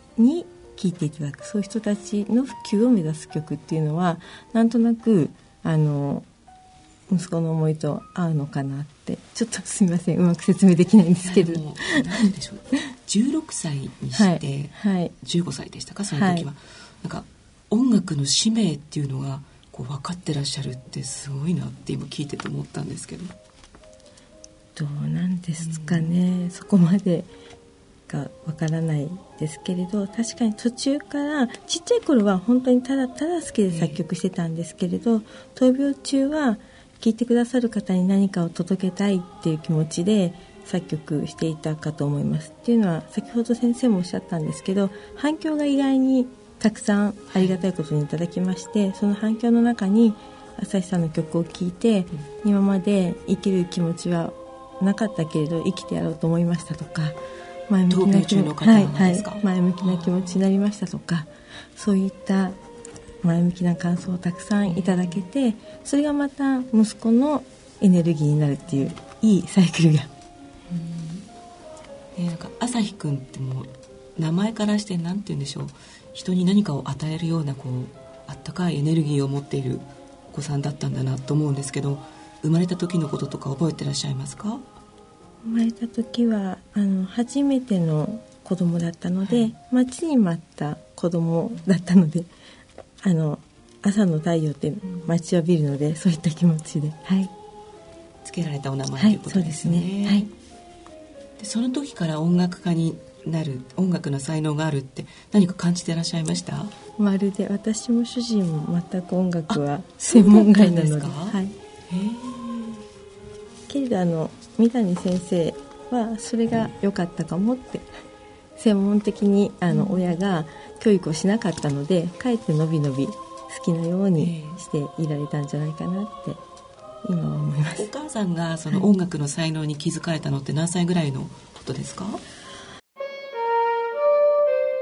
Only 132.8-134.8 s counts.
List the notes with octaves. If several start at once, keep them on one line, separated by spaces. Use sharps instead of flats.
C#5
A#4
D5
C5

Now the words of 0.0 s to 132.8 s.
に聴いていただくそういう人たちの普及を目指す曲っていうのはなんとなくあの息子の思いと合うのかなってちょっとすみませんうまく説明できないんですけど何でしょう 16歳にして、はい、15歳でしたかその時は、は い、なんか音楽の使命っていうのがこう分かってらっしゃるってすごいなって今聞いてて思ったんですけどどうなんですかね、そこまでがわからないですけれど確かに途中からちっちゃい頃は本当にただただ好きで作曲してたんですけれど、闘病中は聴いてくださる方に何かを届けたいっていう気持ちで作曲していたかと思います。っていうのは先ほど先生もおっしゃったんですけど反響が意外にたくさんありがたいことにいただきましてその反響の中に朝日さんの曲を聴いて今まで生きる気持ちはなかったけれど生きてやろうと思いましたとか前向きな気持ち、はいはい、前向きな気持ちになりましたとかそういった前向きな感想をたくさんいただけてそれがまた息子のエネルギーになるっていういいサイクルが。うん。なんか朝日くんってもう名前からして何て言うんでしょう。人に何かを与えるようなこうあったかいエネルギーを持っているお子さんだったんだなと思うんですけど生まれた時のこととか覚えてらっしゃいますか？生まれた時はあの初めての子供だったので、はい、待ちに待った子供だったのであの朝の太陽って待ちわびるのでそういった気持ちで。はい。つけられたお名前ということですね、はい、そうですね。はい。でその時から音楽家になる音楽の才能があるって何か感じてらっしゃいました？まるで私も主人も全く音楽は専門外なので。はいけれどあの三谷先生はそれが良かったかもって専門的にあの親が教育をしなかったのでかえってのびのび好きなようにしていられたんじゃないかなって今は思います。お母さんがその音楽の才能に気づかれたのって何歳ぐらいのことですか、